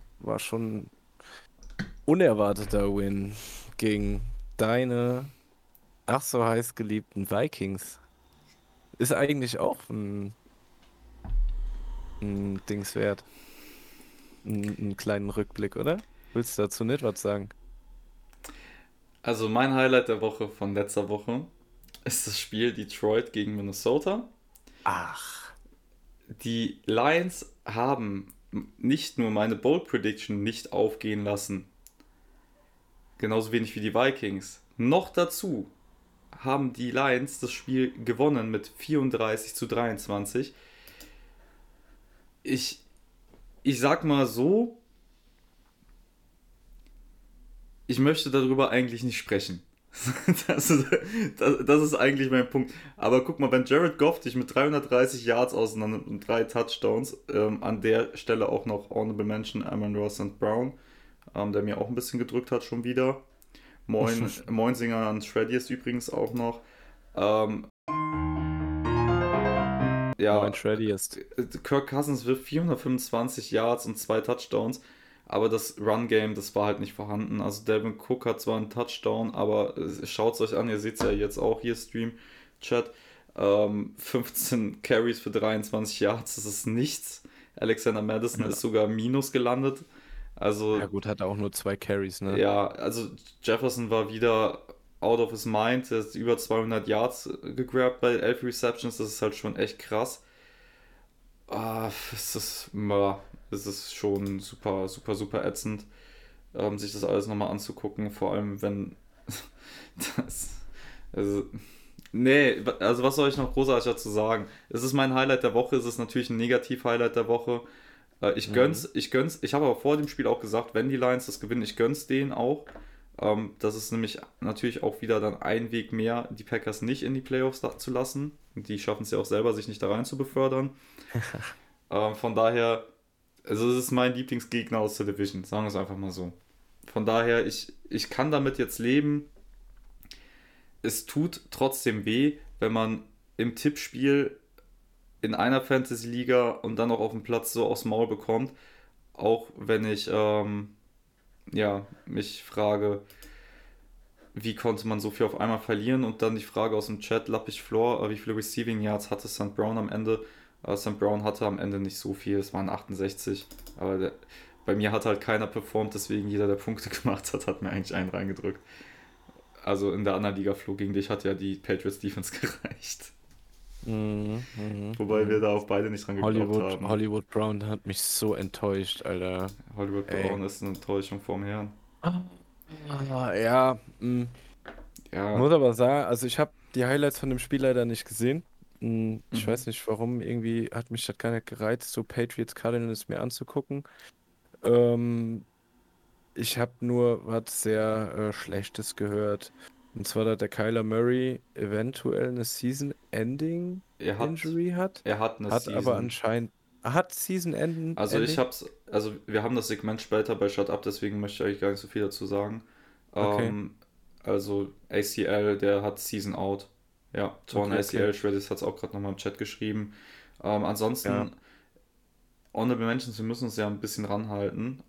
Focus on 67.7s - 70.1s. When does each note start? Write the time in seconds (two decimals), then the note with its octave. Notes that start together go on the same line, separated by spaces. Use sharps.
67.88 D#3 C6
68.12 D#2
68.36 D#3
68.60 D#2
68.85 A#2 A#5
68.96 G#5
69.08 F3 F5
69.21 C5
69.32 C2 G#4
69.45 C5
69.56 C2 F5
69.80 C3 D#5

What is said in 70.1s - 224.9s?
ja, Moin Shreddiest. Kirk Cousins wirft 425 Yards und zwei Touchdowns, aber das Run-Game, das war halt nicht vorhanden. Also Devin Cook hat zwar einen Touchdown, aber schaut es euch an, ihr seht es ja jetzt auch hier, Stream-Chat. Ähm, 15 Carries für 23 Yards, das ist nichts. Alexander Madison ja. ist sogar minus gelandet. Also, ja gut, hat er auch nur zwei Carries, ne? Ja, also Jefferson war wieder out of his mind. Er ist über 200 Yards gegrabt bei 11 Receptions. Das ist halt schon echt krass. Ah, es ist, ja, es ist schon super, super, super ätzend, ähm, sich das alles nochmal anzugucken. Vor allem, wenn das. Also, nee, also was soll ich noch großartig dazu sagen? Es ist mein Highlight der Woche. Es ist natürlich ein Negativ-Highlight der Woche. Äh, ich gönn's, mhm. ich gönn's. Ich habe aber vor dem Spiel auch gesagt, wenn die Lions das gewinnen, ich gönn's denen auch. Ähm, das ist nämlich natürlich auch wieder dann ein Weg mehr, die Packers nicht in die Playoffs zu lassen. Die schaffen es ja auch selber, sich nicht da rein zu befördern. ähm, von daher, also es ist mein Lieblingsgegner aus der Division, sagen wir es einfach mal so. Von daher, ich, ich kann damit jetzt leben. Es tut trotzdem weh, wenn man im Tippspiel in einer Fantasy-Liga und dann noch auf dem Platz so aufs Maul bekommt. Auch wenn ich ähm, ja, mich frage, wie konnte man so viel auf einmal verlieren? Und dann die Frage aus dem Chat, Lappich Floor, äh, wie viele Receiving Yards hatte St. Brown am Ende? Äh, St. Brown hatte am Ende nicht so viel, es waren 68. Aber der, bei mir hat halt keiner performt, deswegen jeder, der Punkte gemacht hat, hat mir eigentlich einen reingedrückt. Also in der anderen Liga flog gegen dich hat ja die Patriots Defense gereicht. Mhm, mhm, Wobei mhm. wir da auch beide nicht dran geglaubt Hollywood, haben. Hollywood Brown hat mich so enttäuscht, Alter. Hollywood Ey. Brown ist eine Enttäuschung vorm Herrn. Ah, ja, mm. Ja, muss aber sagen, also ich habe die Highlights von dem Spiel leider nicht gesehen. Mm, Ich Mhm. weiß nicht warum, irgendwie hat mich das gar nicht gereizt, so Patriots Cardinals mir anzugucken. Ähm, ich habe nur was sehr äh, Schlechtes gehört. Und zwar, dass der Kyler Murray eventuell eine Season-Ending er hat, Injury hat. er hat eine Hat Season. aber anscheinend. Hat Season-Ending? Also ich hab's, also wir haben das Segment später bei Shut Up, deswegen möchte ich eigentlich gar nicht so viel dazu sagen. Okay. Ähm, also ACL, der hat Season Out. Ja, Torn Okay, ACL, okay. Shreddis hat es auch gerade nochmal im Chat geschrieben. Ähm, ansonsten, Ja. Honorable Mentions, wir müssen uns ja ein bisschen ranhalten